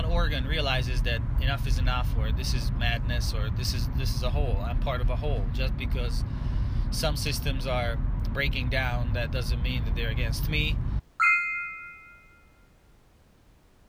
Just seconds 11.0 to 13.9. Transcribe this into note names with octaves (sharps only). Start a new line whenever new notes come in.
E6 F6 C7 D#7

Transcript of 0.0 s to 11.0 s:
organ realizes that enough is enough or this is madness or this is this is a whole i'm part of a whole just because some systems are breaking down, that doesn't mean that they're against me